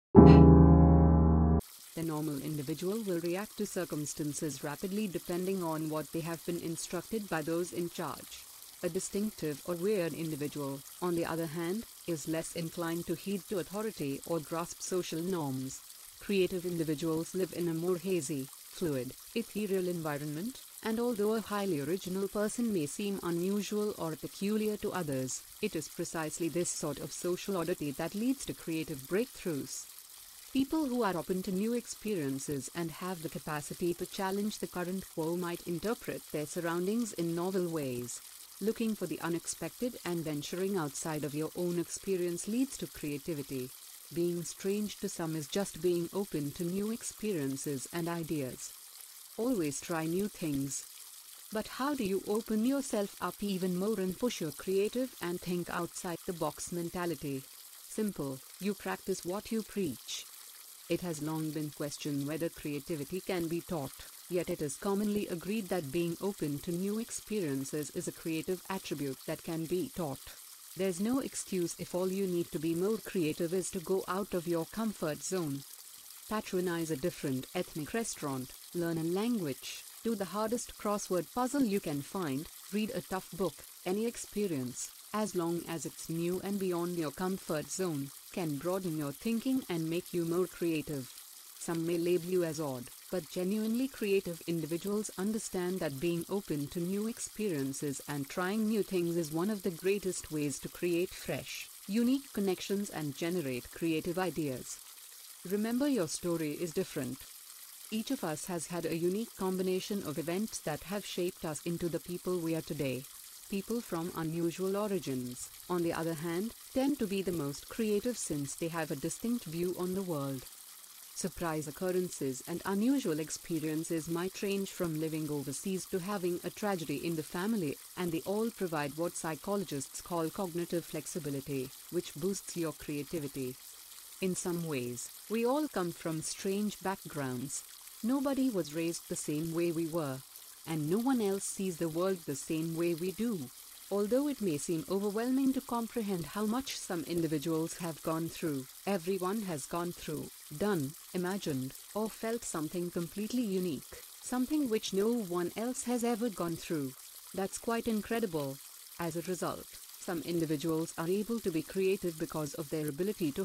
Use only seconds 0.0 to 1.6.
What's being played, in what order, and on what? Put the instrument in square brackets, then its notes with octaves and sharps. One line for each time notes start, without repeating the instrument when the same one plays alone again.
[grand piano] D#2 C#3 E3 G3